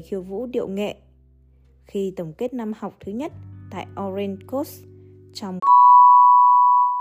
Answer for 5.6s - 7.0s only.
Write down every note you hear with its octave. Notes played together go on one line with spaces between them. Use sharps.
B5 C#6